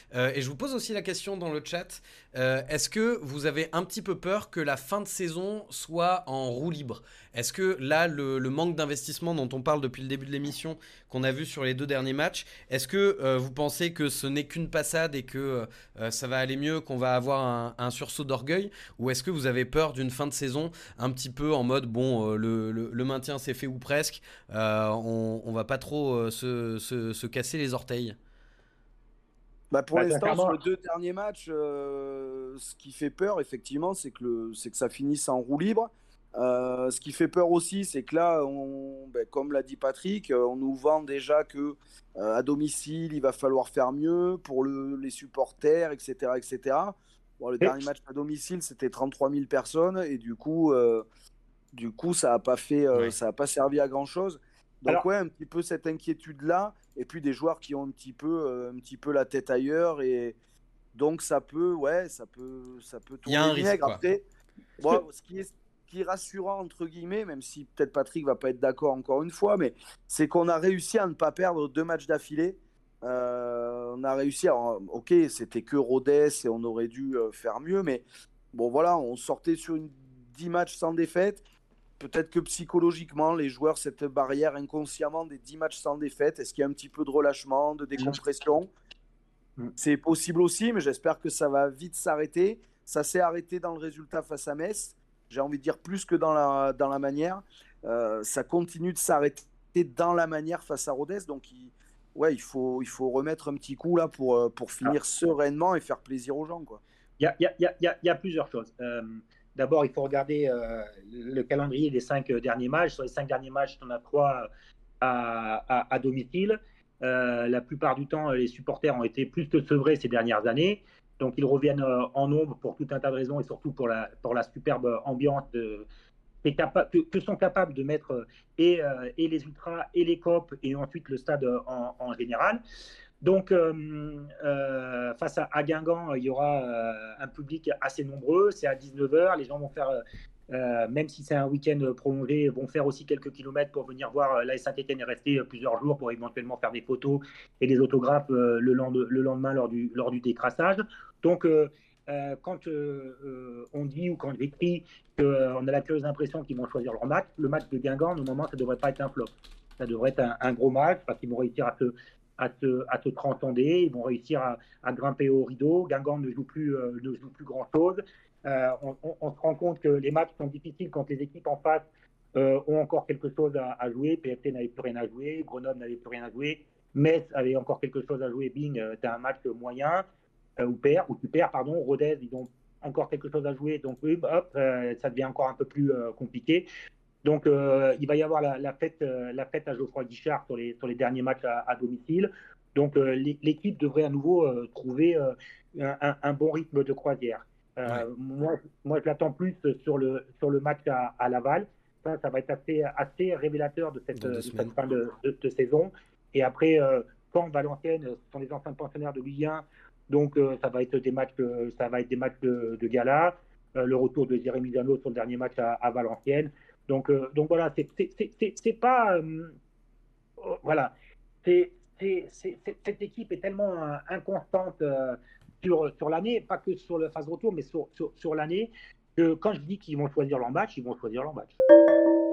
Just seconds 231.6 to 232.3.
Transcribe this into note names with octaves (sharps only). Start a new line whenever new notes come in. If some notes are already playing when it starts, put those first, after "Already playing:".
Already playing: C5
E4 D5
D#5
E4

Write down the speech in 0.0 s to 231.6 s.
euh, et je vous pose aussi la question dans le chat, euh, est-ce que vous avez un petit peu peur que la fin de saison soit en roue libre? Est-ce que là, le, le manque d'investissement dont on parle depuis le début de l'émission, qu'on a vu sur les deux derniers matchs, est-ce que vous pensez que ce n'est qu'une passade et que ça va aller mieux, qu'on va avoir un, un sursaut d'orgueil, ou est-ce que vous avez peur d'une fin de saison un petit peu en mode bon, le, le, le maintien c'est fait ou presque euh, on, on, va pas trop euh, se, casser les orteils. Bah pour bah, l'instant, sur les deux derniers matchs, euh, ce qui fait peur, effectivement, c'est que, le, que ça finisse en roue libre. ce qui fait peur aussi, c'est que là, on, ben, comme l'a dit Patrick, on nous vend déjà que à domicile, il va falloir faire mieux pour les supporters, etc., etc. Bon, le dernier match à domicile, c'était 33 000 personnes et du coup, du coup, ça n'a pas fait, euh, ça a pas servi à grand chose. Donc ouais, un petit peu cette inquiétude-là, et puis des joueurs qui ont un petit peu, un petit peu la tête ailleurs, et donc ça peut, ouais, ça peut, ça peut tourner. Il y a un risque. Après, bon, ce qui est qui est rassurant entre guillemets, même si peut-être Patrick va pas être d'accord encore une fois, mais c'est qu'on a réussi à ne pas perdre deux matchs d'affilée. Euh, on a réussi, à, ok, c'était que Rodez et on aurait dû euh, faire mieux, mais bon voilà, on sortait sur une 10 matchs sans défaite. Peut-être que psychologiquement, les joueurs, cette barrière inconsciemment des 10 matchs sans défaite, est-ce qu'il y a un petit peu de relâchement, de décompression? Mm. C'est possible aussi, mais j'espère que ça va vite s'arrêter. Ça s'est arrêté dans le résultat face à Metz j'ai envie de dire plus que dans la, dans la manière. Euh, ça continue de s'arrêter dans la manière face à Rodez. Donc, il, ouais, il faut, il faut remettre un petit coup là pour, euh, pour finir ah. sereinement et faire plaisir aux gens. Il y a, y, a, y, a, y a, plusieurs choses. Euh, d'abord, il faut regarder le calendrier des cinq derniers matchs. Sur les cinq derniers matchs, on a trois à, à, à domicile. la plupart du temps, les supporters ont été plus que sevrés ces dernières années. Donc ils reviennent euh, en nombre pour tout un tas de raisons et surtout pour la, pour la superbe ambiance que, sont capables de mettre euh, et, euh, et, les ultras et les copes et ensuite le stade en général. Donc euh, face à, Guingamp, il y aura un public assez nombreux. C'est à 19h. Les gens vont faire euh, même si c'est un week-end prolongé, vont faire aussi quelques kilomètres pour venir voir euh, la Saint-Etienne et rester euh, plusieurs jours pour éventuellement faire des photos et des autographes le, le, lendemain lors du, lors du décrassage. Donc, quand on dit ou quand j'écris qu'on a la curieuse impression qu'ils vont choisir leur match, le match de Guingamp, normalement, ça ne devrait pas être un flop. Ça devrait être un, gros match parce qu'ils vont réussir à se, à te, à ils vont réussir à, grimper au rideau. Guingamp ne joue plus, ne joue plus grand-chose. Euh, on, se rend compte que les matchs sont difficiles quand les équipes en face euh, ont encore quelque chose à, jouer. PFT n'avait plus rien à jouer, Grenoble n'avait plus rien à jouer, Metz avait encore quelque chose à jouer. Bing, euh, tu as un match moyen ou perd, ou tu perds, pardon. Rodez, ils ont encore quelque chose à jouer, donc hop, ça devient encore un peu plus compliqué. Donc, euh, il va y avoir la, la fête, la fête à Geoffroy Guichard sur les, sur les derniers matchs à, à domicile. Donc, l'équipe devrait à nouveau trouver un, un, bon rythme de croisière. Euh, moi, moi, je l'attends plus sur le, sur le match à, à Laval. Ça, ça va être assez, assez révélateur de cette, de cette fin de, de, saison. Et après, euh, quand Valenciennes, ce sont des anciens pensionnaires de 1, donc euh, ça va être des matchs, ça va être des matchs de, de gala. Euh, le retour de Jérémy Dano sur le dernier match à, à Valenciennes. Donc, donc voilà, c'est pas, voilà, c'est cette équipe est tellement inconstante sur, sur l'année, pas que sur le phase retour, mais sur, sur, sur l'année, que quand je dis qu'ils vont choisir leur match, ils vont choisir leur match.